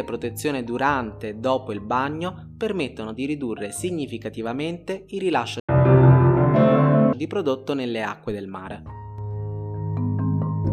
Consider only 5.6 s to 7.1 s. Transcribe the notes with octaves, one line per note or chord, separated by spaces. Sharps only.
C2
C3 F3
C2
C3 F3
D3
A3 C4
D3
A3 C4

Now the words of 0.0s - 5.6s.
protezione durante e dopo il bagno, permettono di ridurre significativamente il rilascio